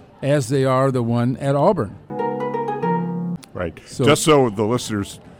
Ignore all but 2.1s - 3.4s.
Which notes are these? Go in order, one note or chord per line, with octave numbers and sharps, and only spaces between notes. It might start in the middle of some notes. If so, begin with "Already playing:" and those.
Already playing: C#3 G#3 B3 D#4 F#4
A#4
B4
A#4
G#4
F3 A#3 C#4 A#4